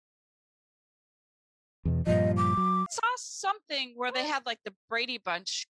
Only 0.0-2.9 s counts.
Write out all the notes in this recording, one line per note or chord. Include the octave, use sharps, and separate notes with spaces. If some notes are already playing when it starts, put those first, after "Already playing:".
E2 B2
G2 A#2 F3 D#5
D6
F#3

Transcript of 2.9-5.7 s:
saw something where they had like the Brady Bunch